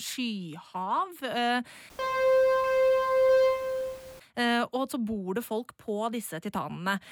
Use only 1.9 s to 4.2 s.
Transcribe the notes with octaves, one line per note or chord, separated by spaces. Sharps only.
C5
C5
C5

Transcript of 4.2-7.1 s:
eh, og så bor det folk på disse titanene.